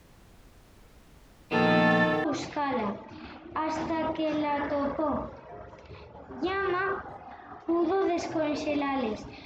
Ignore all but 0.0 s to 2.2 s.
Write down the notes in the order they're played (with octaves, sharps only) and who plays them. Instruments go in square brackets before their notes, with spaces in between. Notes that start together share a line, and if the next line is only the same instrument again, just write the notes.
[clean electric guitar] A#2 F3 B3 [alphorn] D#3 [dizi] A4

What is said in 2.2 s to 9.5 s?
buscarla hasta que la topó. Llama pudo descongelarles